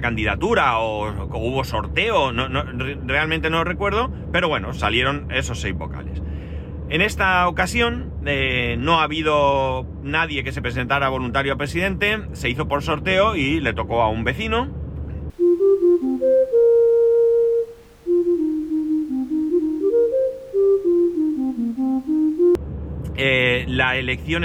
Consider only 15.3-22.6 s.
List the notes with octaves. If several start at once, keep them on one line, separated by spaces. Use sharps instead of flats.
F4
G4
F4
C4
C5
A#4
F4
F4
D#4
D#4
D#4
C4
D#4
F4
D#4
G4
A#4
C5
G4
F4
D#4
C4
A#3
C4
D#4
F4